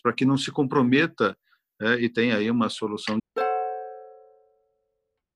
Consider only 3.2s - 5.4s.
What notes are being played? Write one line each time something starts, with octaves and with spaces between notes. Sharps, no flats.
A4 C5 C#5 F#5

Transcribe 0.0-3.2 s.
para que não se comprometa é, e tenha aí uma solução